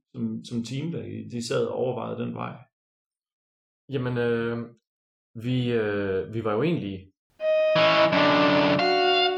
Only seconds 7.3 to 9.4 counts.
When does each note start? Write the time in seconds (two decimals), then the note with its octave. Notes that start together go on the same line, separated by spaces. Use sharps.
7.41 D#5
7.76 E3 C#4
8.12 F#2 D3 D4
8.79 F#4 F5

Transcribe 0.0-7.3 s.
som, som team, da I de sad og overvejede den vej? Jamen, øh, vi, øh, vi var jo egentlig